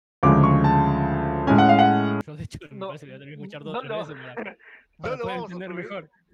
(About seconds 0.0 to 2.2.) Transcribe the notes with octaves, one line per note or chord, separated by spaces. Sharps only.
D2 C#3 F3 G#3 D6
C#6
A5
A2 G#3 C#4 G#5
F#5
F5
F#5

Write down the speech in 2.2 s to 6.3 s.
Yo de hecho me No, parece que voy a tener que escuchar dos no, tres no. veces para, para No lo poder vamos a entender mejor.